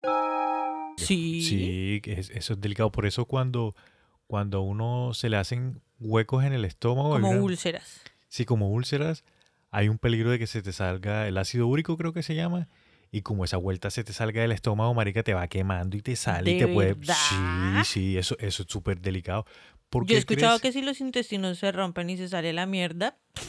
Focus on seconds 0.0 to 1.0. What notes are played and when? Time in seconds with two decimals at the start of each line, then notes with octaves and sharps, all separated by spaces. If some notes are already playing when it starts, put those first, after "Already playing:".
0.04 D#4 C5 G5 G#5 E6